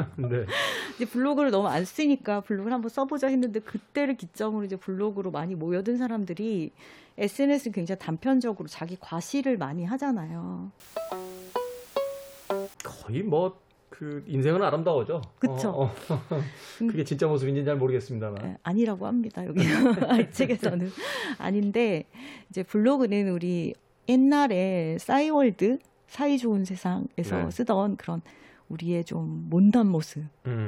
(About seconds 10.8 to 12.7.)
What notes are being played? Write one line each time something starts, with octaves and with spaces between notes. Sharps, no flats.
E5
F#3
B4
C#5
G3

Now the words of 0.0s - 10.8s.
네. 이제 블로그를 너무 안 쓰니까 블로그를 한번 써보자 했는데 그때를 기점으로 이제 블로그로 많이 모여든 사람들이 SNS는 굉장히 단편적으로 자기 과시를 많이 하잖아요.